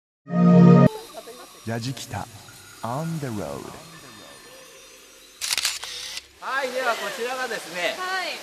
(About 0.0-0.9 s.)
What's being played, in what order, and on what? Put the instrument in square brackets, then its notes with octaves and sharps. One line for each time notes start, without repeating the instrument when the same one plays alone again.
[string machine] C#3 F3 A#3 D#5